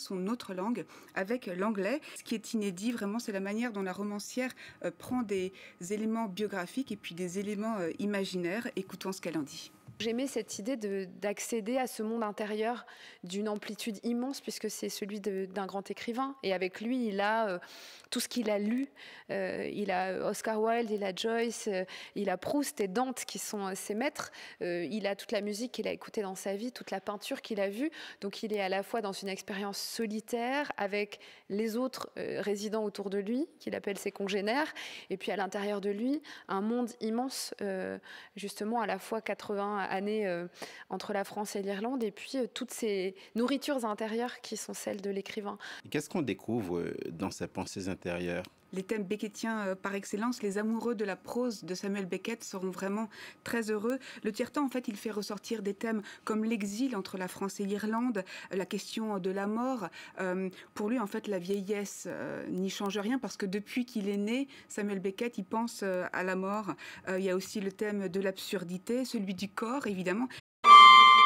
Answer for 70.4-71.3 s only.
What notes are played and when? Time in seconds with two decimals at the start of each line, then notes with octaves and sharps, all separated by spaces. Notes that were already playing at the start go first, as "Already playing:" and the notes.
70.65 C6 D6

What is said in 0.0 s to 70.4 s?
son autre langue avec l'anglais. Ce qui est inédit, vraiment, c'est la manière dont la romancière prend des éléments biographiques et puis des éléments imaginaires. Écoutons ce qu'elle en dit. J'aimais cette idée d'accéder à ce monde intérieur d'une amplitude immense, puisque c'est celui d'un grand écrivain. Et avec lui, il a euh, tout ce qu'il a lu. Euh, il a Oscar Wilde, il a Joyce, euh, il a Proust et Dante qui sont ses maîtres. il a toute la musique qu'il a écoutée dans sa vie, toute la peinture qu'il a vue. Donc il est à la fois dans une expérience solitaire avec les autres résidents autour de lui, qu'il appelle ses congénères, et puis à l'intérieur de lui, un monde immense, justement à la fois 80 année euh, entre la France et l'Irlande, et puis euh, toutes ces nourritures intérieures qui sont celles de l'écrivain. Qu'est-ce qu'on découvre euh, dans ses pensées intérieures les thèmes beckettiens euh, par excellence. Les amoureux de la prose de Samuel Beckett seront vraiment très heureux. Le tiers-temps, en fait, il fait ressortir des thèmes comme l'exil entre la France et l'Irlande, la question de la mort. Euh, pour lui, en fait, la vieillesse euh, n'y change rien parce que depuis qu'il est né, Samuel Beckett, il pense à la mort. il y a aussi le thème de l'absurdité, celui du corps, évidemment.